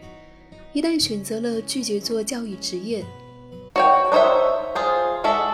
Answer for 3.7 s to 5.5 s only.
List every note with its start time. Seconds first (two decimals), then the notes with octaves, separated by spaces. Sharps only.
3.76 F#4 C#5 G5
4.12 D4 D#4 C5 C#5 E5
4.75 F4 G#4 C5
5.24 G#3 F#4 A4 E5